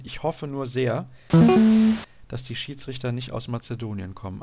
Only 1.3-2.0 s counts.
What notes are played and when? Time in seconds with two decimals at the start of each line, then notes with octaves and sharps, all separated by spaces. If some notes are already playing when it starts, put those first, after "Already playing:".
1.33 E3
1.41 A#3
1.49 F#4
1.56 A3